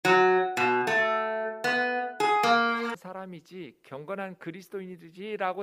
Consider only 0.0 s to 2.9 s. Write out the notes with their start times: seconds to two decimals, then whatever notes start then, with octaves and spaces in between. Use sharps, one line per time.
0.05 F#3
0.57 B2
0.87 A3
1.64 B3
2.20 G#4
2.43 A#3